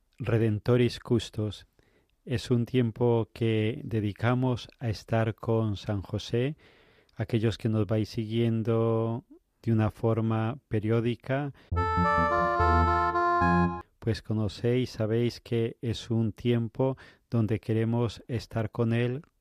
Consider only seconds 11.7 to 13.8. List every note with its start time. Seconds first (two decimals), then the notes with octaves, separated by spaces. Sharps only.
11.72 E2
11.76 F2 A4
11.97 F2
12.04 D5
12.17 E2
12.31 F4
12.38 F2
12.59 E2 A4
12.86 F4
13.14 F4
13.41 F2 G#5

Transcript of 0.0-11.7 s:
Redentoris Custos. Es un tiempo que dedicamos a estar con San José. Aquellos que nos vais siguiendo de una forma periódica,